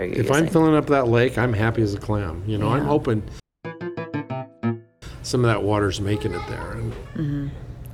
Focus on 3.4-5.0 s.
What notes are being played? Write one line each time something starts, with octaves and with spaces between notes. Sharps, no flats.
E3
F3
E3
D3
C3
A#2